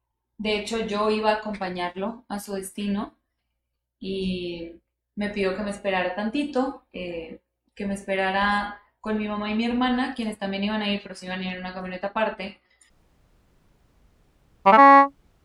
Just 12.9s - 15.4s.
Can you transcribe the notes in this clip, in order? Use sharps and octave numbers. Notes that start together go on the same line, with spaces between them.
G3
A3
C#4